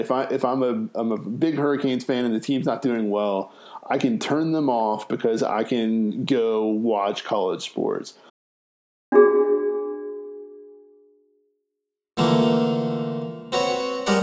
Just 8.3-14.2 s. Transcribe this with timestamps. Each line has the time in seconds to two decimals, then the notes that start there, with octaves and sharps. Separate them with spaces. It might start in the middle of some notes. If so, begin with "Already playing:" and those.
9.12 D4 F#4 G#4
12.17 A#2 D3 E3 A3 A#3
13.52 C4 F#4 B4 C#5
14.06 G3 G#3 G4 A#4 D5 F#5